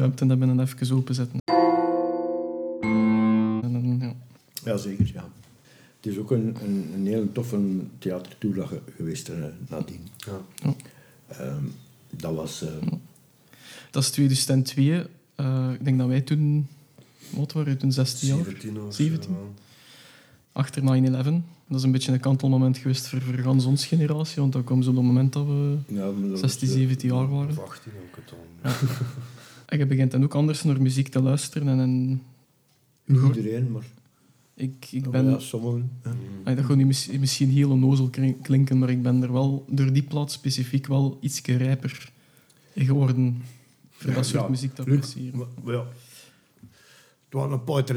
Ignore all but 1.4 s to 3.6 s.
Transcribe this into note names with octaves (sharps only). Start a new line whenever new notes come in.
F3 B3 E4 F#4 C5 F5 A5
A2 A3 C6